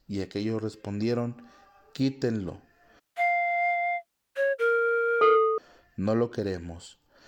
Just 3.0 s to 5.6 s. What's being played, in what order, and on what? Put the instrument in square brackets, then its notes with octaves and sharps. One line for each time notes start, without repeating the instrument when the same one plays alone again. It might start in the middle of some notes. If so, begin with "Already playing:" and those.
[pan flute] F5
C#5
A#4
[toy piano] A4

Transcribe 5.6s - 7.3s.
no lo queremos.